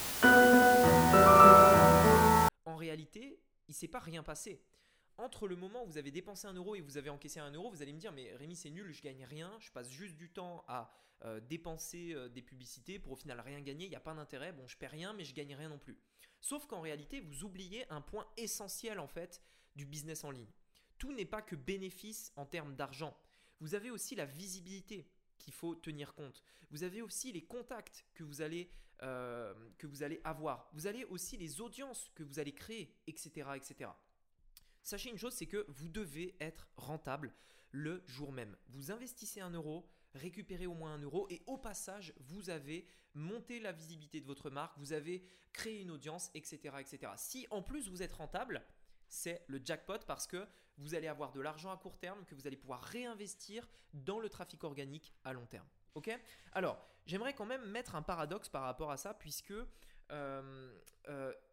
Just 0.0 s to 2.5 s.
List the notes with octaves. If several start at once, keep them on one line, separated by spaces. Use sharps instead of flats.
B3 F#6
B3
E2
G3 E6
D6
G3 E6
E2
A3